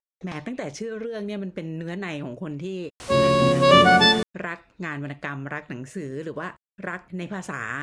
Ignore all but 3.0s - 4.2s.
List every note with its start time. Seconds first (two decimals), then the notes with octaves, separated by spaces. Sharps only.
3.09 D2 C#3 F3 C#5
3.40 C#3 F3 B3
3.61 C#5
3.70 F#1 F#2 F3 A3 D5
3.86 F#5
4.01 F3 A3 A5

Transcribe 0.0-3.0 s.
แหมตั้งแต่ชื่อเรื่องเนี่ยมันเป็นเนื้อในของคนที่